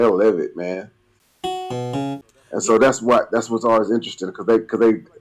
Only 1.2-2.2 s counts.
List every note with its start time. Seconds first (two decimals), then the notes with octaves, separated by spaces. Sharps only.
1.44 F#4
1.71 B2
1.94 C#3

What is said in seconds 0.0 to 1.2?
They'll live it, man.